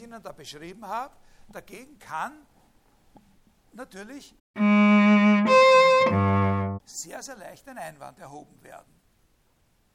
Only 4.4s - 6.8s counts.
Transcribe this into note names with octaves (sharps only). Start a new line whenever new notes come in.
G#3
C5
G2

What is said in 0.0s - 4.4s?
Ihnen da beschrieben habe, dagegen kann natürlich